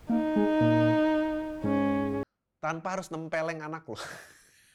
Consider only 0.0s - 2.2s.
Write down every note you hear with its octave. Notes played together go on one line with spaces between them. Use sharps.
A#3 D#4
G#3
A#2
G#2 C#4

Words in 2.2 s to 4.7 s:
tanpa harus nempeleng anak lu. uh,